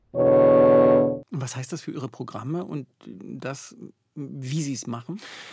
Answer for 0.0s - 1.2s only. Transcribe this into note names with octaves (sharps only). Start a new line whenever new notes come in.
E2 B2 D3 C#5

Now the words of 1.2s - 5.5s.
Was heißt das für Ihre Programme und das, wie Sie es machen?